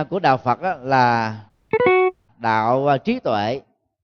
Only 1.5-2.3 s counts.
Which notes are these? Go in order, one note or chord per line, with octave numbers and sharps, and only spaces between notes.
A4
B4
F#4